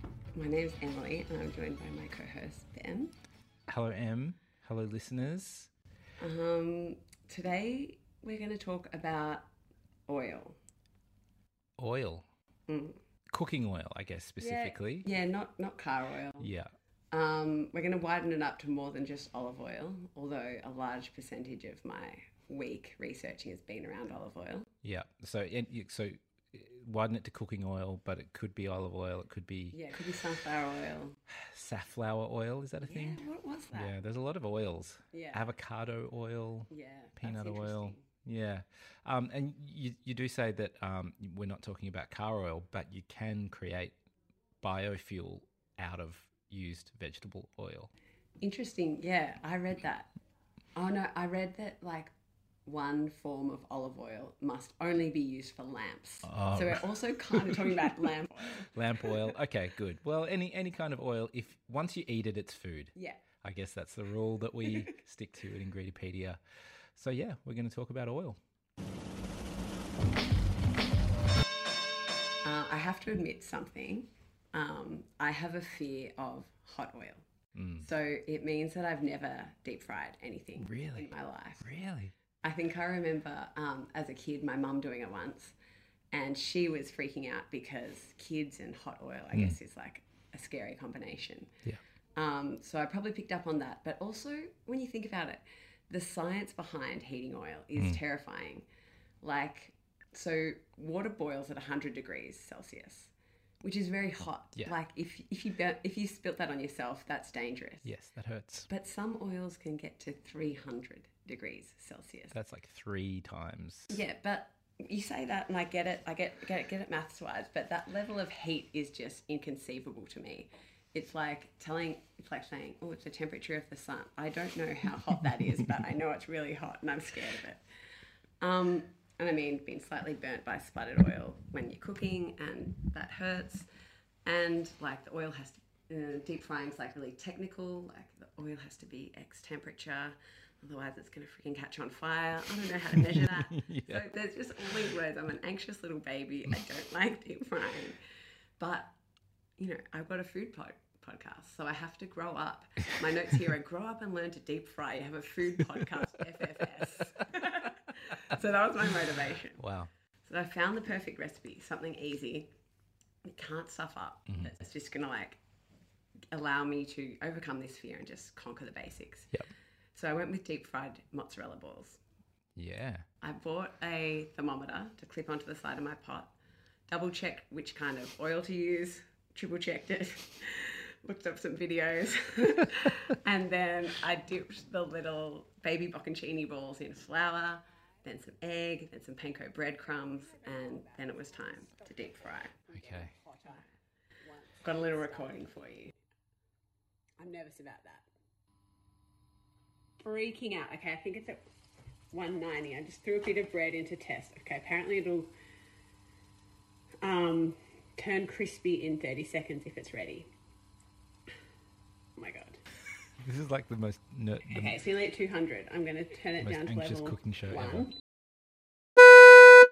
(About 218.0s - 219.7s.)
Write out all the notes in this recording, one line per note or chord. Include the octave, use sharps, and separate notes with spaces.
B4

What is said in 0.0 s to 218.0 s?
My name's Emily and I'm joined by my co host Ben. Hello, M. Hello, listeners. Um, today we're going to talk about oil. Oil. Cooking oil, I guess, specifically. Yeah, yeah not not car oil. Yeah. Um, we're going to widen it up to more than just olive oil, although a large percentage of my week researching has been around olive oil. Yeah. So, and so widen it to cooking oil, but it could be olive oil. It could be Yeah, it could be sunflower oil. safflower oil. Is that a Yeah, thing? what was that? Yeah. There's a lot of oils. Yeah. Avocado oil. Yeah, peanut oil. Yeah, um, and you you do say that um, we're not talking about car oil, but you can create biofuel out of used vegetable oil. Interesting. Yeah, I read that. Oh no, I read that like one form of olive oil must only be used for lamps. Oh, so we're also kind of talking about lamp oil. Lamp oil. Okay, good. Well, any any kind of oil. If once you eat it, it's food. Yeah. I guess that's the rule that we stick to at Ingredipedia. So yeah, we're going to talk about oil. Uh, I have to admit something. Um, I have a fear of hot oil. Mm. So it means that I've never deep fried anything Really? in my life. Really? I think I remember um, as a kid my mum doing it once, and she was freaking out because kids and hot oil, I guess, is like a scary combination. Yeah. Um, so I probably picked up on that. But also, when you think about it, the science behind heating oil is terrifying. Like, so water boils at 100 degrees Celsius, which is very hot. Yeah. Like, if, if, you, if you spilt that on yourself, that's dangerous. Yes, that hurts. But some oils can get to 300 degrees Celsius. That's like three times. Yeah, but you say that, and I get it. I get get it, get it maths wise, but that level of heat is just inconceivable to me. It's like telling, it's like saying, "Oh, it's the temperature of the sun." I don't know how hot that is, but I know it's really hot, and I'm scared of it. Um, and I mean, being slightly burnt by sputtered oil when you're cooking, and that hurts. And like the oil has to, uh, deep frying's like really technical. Like the oil has to be X temperature, otherwise it's gonna freaking catch on fire. I don't know how to measure that. So there's just all these words. I'm an anxious little baby. I don't like deep frying, but you know, I've got a food pod- podcast, so I have to grow up. My notes here are grow up and learn to deep fry. You have a food podcast, FFS. So that was my motivation. Wow. So I found the perfect recipe, something easy. It can't stuff up. Mm-hmm. It's just gonna like allow me to overcome this fear and just conquer the basics. Yep. So I went with deep fried mozzarella balls. Yeah. I bought a thermometer to clip onto the side of my pot, double checked which kind of oil to use, triple checked it, looked up some videos, and then I dipped the little baby bocconcini balls in flour, then some egg, then some panko breadcrumbs, and then it was time to deep fry. Okay. Got a little recording for you. I'm nervous about that. Freaking out. Okay, I think it's at 190. I just threw a bit of bread into test. Okay, apparently it'll um, turn crispy in 30 seconds if it's ready. Oh my god. This is like the most ner- the Okay, it's nearly at 200. I'm going to turn it down to level cooking show one.